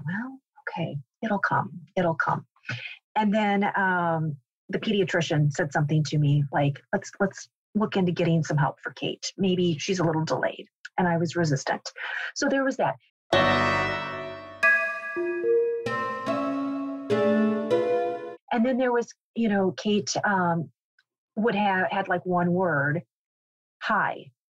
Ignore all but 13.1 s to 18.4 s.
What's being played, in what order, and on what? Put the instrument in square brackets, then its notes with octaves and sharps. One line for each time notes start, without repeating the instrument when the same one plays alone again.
[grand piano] G1 E7 G7 [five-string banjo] F#3 [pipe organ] D#4 F#4 D5 [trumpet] E5
[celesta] E5 D6 B6 [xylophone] G#6 D#7
[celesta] F4
A#4
[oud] C4
C#4 E5
A3 D4 G#4
F4 B4